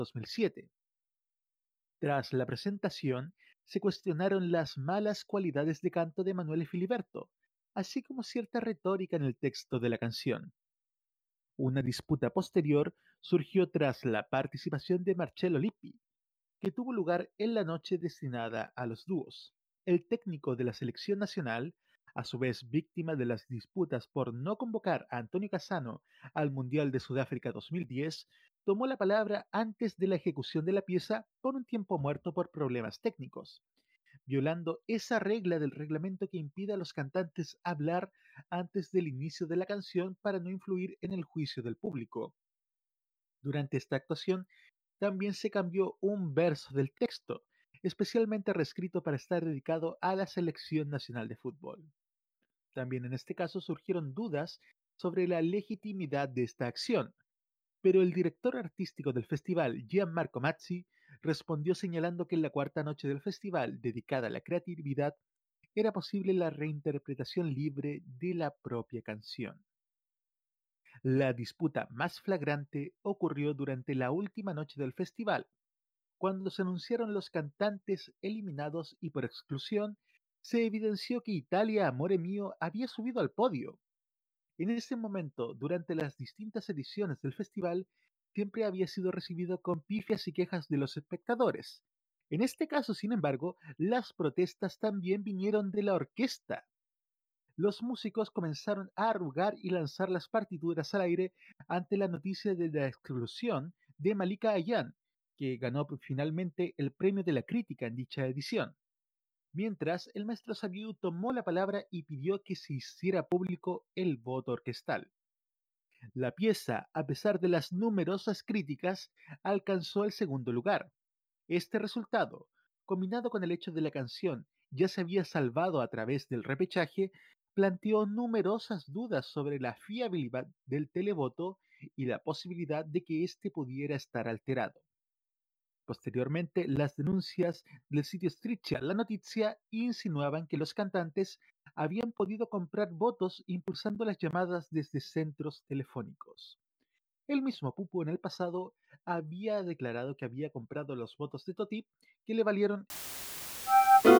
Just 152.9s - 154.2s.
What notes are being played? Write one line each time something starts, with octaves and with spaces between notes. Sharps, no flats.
G5 E6
A3 B3 F4 F#4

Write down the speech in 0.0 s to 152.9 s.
2007. Tras la presentación, se cuestionaron las malas cualidades de canto de Manuel Filiberto, así como cierta retórica en el texto de la canción. Una disputa posterior surgió tras la participación de Marcello Lippi, que tuvo lugar en la noche destinada a los dúos. El técnico de la selección nacional, a su vez víctima de las disputas por no convocar a Antonio Casano al Mundial de Sudáfrica 2010, tomó la palabra antes de la ejecución de la pieza por un tiempo muerto por problemas técnicos violando esa regla del reglamento que impide a los cantantes hablar antes del inicio de la canción para no influir en el juicio del público. Durante esta actuación, también se cambió un verso del texto, especialmente reescrito para estar dedicado a la selección nacional de fútbol. También en este caso surgieron dudas sobre la legitimidad de esta acción, pero el director artístico del festival, Gianmarco Mazzi, respondió señalando que en la cuarta noche del festival, dedicada a la creatividad, era posible la reinterpretación libre de la propia canción. La disputa más flagrante ocurrió durante la última noche del festival, cuando se anunciaron los cantantes eliminados y por exclusión se evidenció que Italia Amore Mío había subido al podio. En ese momento, durante las distintas ediciones del festival, siempre había sido recibido con pifias y quejas de los espectadores. En este caso, sin embargo, las protestas también vinieron de la orquesta. Los músicos comenzaron a arrugar y lanzar las partituras al aire ante la noticia de la exclusión de Malika Ayan, que ganó finalmente el premio de la crítica en dicha edición. Mientras, el maestro Sabiu tomó la palabra y pidió que se hiciera público el voto orquestal. La pieza, a pesar de las numerosas críticas, alcanzó el segundo lugar. Este resultado, combinado con el hecho de la canción ya se había salvado a través del repechaje, planteó numerosas dudas sobre la fiabilidad del televoto y la posibilidad de que éste pudiera estar alterado. Posteriormente, las denuncias del sitio Stritcha La Noticia insinuaban que los cantantes habían podido comprar votos impulsando las llamadas desde centros telefónicos. El mismo Pupo en el pasado había declarado que había comprado los votos de Totip que le valieron